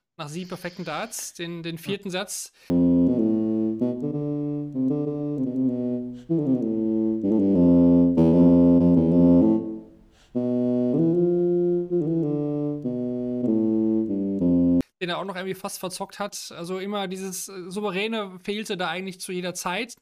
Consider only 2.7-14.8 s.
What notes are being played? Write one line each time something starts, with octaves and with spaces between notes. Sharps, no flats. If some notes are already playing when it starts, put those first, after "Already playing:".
Already playing: F2
B2
A2
B2
D3
D3
C3
D3
D3
C3
B2
C3
B2
E3
D3
C3
B2
A2
G2
A2
G2
F2
E2
F2
F2
E2
F2
A2
B2
D3
E3
F3
F3
D3
E3
D3
B2
B2
A2
G2
F2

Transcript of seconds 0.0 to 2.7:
nach sieben perfekten Darts. Den, den vierten Satz,